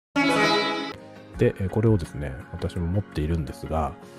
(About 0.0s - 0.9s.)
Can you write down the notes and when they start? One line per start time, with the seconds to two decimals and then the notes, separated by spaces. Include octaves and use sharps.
0.16 C#4
0.22 E4
0.29 B4
0.36 G#3
0.42 E4